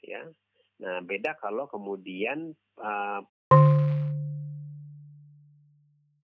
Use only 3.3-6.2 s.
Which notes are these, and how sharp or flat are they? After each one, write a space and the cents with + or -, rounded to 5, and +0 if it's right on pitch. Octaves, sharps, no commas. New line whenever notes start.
D3 -5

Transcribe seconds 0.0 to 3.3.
ya. Nah beda kalau kemudian uh,